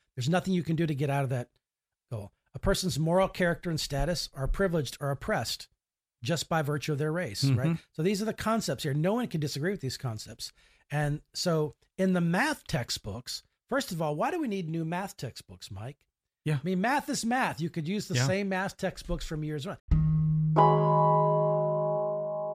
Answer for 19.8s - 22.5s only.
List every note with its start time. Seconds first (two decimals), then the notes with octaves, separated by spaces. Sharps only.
19.91 D#3
20.56 F#3 G#3 B5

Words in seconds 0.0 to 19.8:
There's nothing you can do to get out of that goal. A person's moral character and status are privileged or oppressed just by virtue of their race, mm-hmm. right? So these are the concepts here. No one can disagree with these concepts. And so in the math textbooks, first of all, why do we need new math textbooks, Mike? Yeah. I mean, math is math. You could use the yeah. same math textbooks from years on.